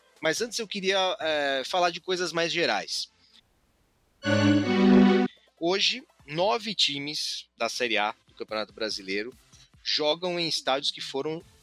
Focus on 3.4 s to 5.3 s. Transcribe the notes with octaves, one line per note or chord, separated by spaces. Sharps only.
G#2 D4 C#5 F#6
G3 B3 F#4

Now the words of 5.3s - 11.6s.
Hoje, nove times da Série A do Campeonato Brasileiro jogam em estádios que foram